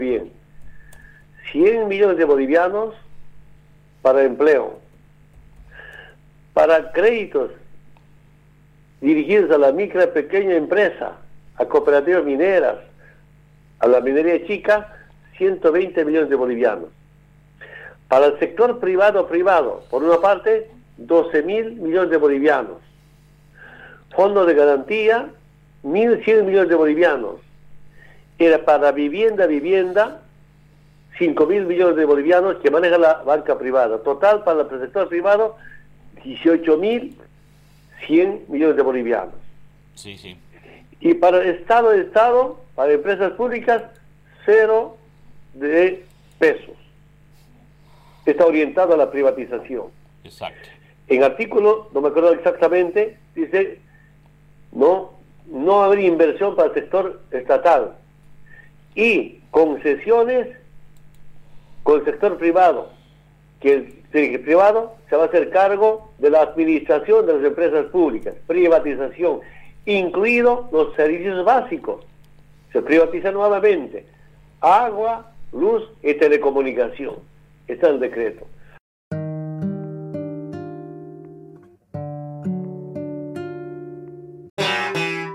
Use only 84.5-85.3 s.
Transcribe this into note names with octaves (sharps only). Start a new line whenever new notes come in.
A#2 F#3 G3
E3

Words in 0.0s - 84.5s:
bien. 100 millones de bolivianos para empleo. Para créditos dirigidos a la micro y pequeña empresa, a cooperativas mineras, a la minería chica, 120 millones de bolivianos. Para el sector privado privado, por una parte, 12 mil millones de bolivianos. Fondo de garantía, 1.100 millones de bolivianos. Era para vivienda, vivienda, 5 mil millones de bolivianos que maneja la banca privada. Total para el sector privado, 18 mil 100 millones de bolivianos. Sí, sí. Y para el Estado de Estado, para empresas públicas, cero de pesos. Está orientado a la privatización. Exacto. En artículo, no me acuerdo exactamente, dice, no, no haber inversión para el sector estatal y concesiones con el sector privado, que el privado se va a hacer cargo de la administración de las empresas públicas, privatización, incluidos los servicios básicos. Se privatiza nuevamente agua, luz y telecomunicación. Está el decreto.